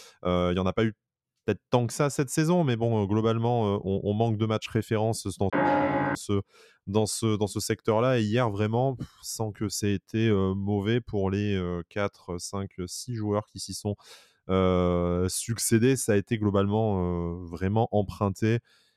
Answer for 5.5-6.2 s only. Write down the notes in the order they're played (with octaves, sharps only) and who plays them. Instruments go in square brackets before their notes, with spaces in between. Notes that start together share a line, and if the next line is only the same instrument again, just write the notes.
[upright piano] G1 F2 C#3 [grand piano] C#4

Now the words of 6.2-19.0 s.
ce, dans ce, dans ce secteur-là. Et hier, vraiment, sans que ça ait été mauvais pour les 4, 5, 6 joueurs qui s'y sont succédés, ça a été globalement vraiment emprunté